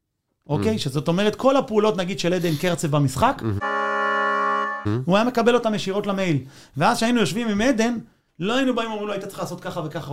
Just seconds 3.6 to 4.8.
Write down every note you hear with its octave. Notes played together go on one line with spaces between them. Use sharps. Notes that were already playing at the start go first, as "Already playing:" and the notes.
G#3 C#4 D5